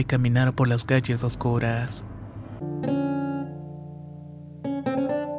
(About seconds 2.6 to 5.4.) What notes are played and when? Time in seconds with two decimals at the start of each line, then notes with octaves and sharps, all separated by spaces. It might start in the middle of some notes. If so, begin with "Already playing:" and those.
Already playing: F2 D3 F3
2.83 C4
2.87 C#4
4.64 C#4
4.86 C4
4.97 C#4
5.09 D4